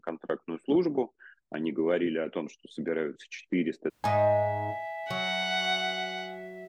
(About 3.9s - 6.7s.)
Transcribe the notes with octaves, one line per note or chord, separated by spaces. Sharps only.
G#2 D#4 E5 G#5
F#3 F#5